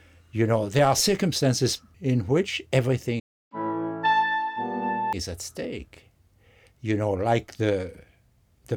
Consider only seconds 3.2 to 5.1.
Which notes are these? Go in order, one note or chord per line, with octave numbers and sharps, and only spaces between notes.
A2 E3 A3 C#4 B5
A5
A#2 G3 B3 A5